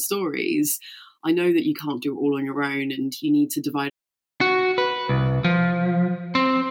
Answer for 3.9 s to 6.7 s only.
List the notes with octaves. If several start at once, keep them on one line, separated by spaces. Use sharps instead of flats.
F#4
B4
C2
F3
C4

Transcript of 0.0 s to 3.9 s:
stories. I know that you can't do it all on your own and you need to divide